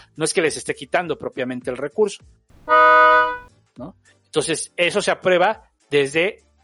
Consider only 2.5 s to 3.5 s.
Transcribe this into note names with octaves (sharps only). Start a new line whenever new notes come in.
D#4 B4